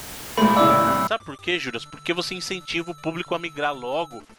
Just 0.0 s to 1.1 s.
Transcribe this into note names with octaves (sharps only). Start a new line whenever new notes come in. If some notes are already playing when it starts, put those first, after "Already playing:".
A#2 G#3 A3 B5
C#3 E4 D5 D6 E6
A1
C2